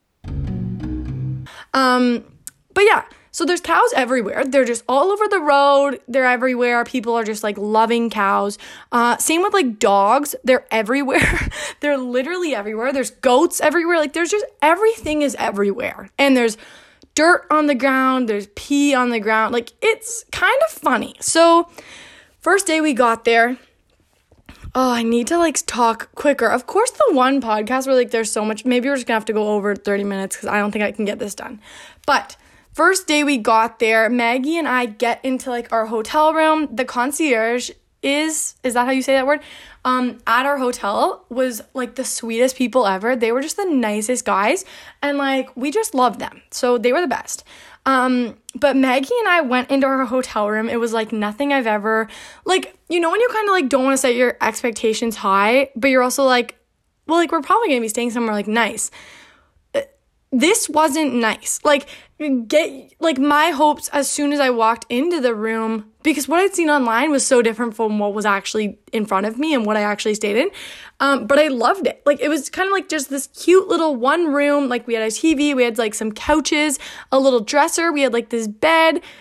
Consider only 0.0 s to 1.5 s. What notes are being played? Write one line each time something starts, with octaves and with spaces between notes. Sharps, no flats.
F1 C#2
A#2 F#3
B1 D#4
G2 C3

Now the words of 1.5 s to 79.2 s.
Um, but yeah, so there's cows everywhere. They're just all over the road. They're everywhere. People are just like loving cows. Uh, same with like dogs. They're everywhere. they're literally everywhere. There's goats everywhere. Like there's just everything is everywhere. And there's dirt on the ground. There's pee on the ground. Like it's kind of funny. So first day we got there. Oh, I need to like talk quicker. Of course, the one podcast where like there's so much. Maybe we're just gonna have to go over 30 minutes because I don't think I can get this done. But First day we got there, Maggie and I get into like our hotel room. The concierge is is that how you say that word? Um at our hotel was like the sweetest people ever. They were just the nicest guys and like we just loved them. So they were the best. Um but Maggie and I went into our hotel room. It was like nothing I've ever like you know when you kind of like don't want to set your expectations high, but you're also like well like we're probably to be staying somewhere like nice this wasn't nice. Like, get, like, my hopes as soon as I walked into the room, because what I'd seen online was so different from what was actually in front of me and what I actually stayed in. Um, but I loved it. Like, it was kind of like just this cute little one room. Like, we had a TV, we had like some couches, a little dresser, we had like this bed.